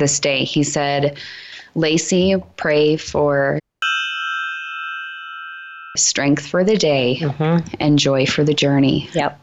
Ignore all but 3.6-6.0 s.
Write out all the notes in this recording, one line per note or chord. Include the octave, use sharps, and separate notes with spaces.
E6 F6 G6 D#7 E7 F#7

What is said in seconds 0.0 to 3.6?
this day. He said. Lacey, pray for